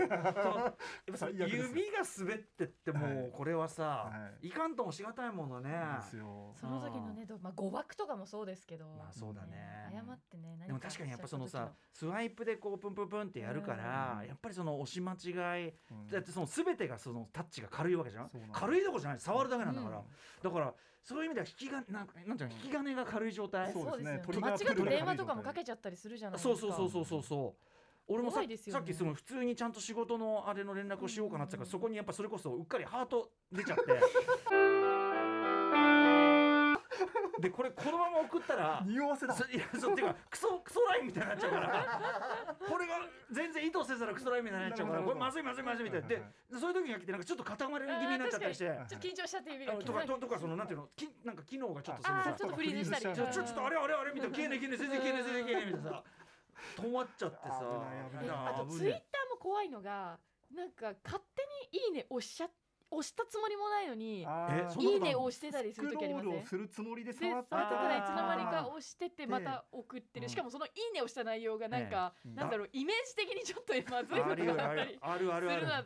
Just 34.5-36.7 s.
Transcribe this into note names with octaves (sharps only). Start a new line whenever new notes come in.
A2 G4
G3 B3
A2 E4
G3 B3
A2 D4
E3 B3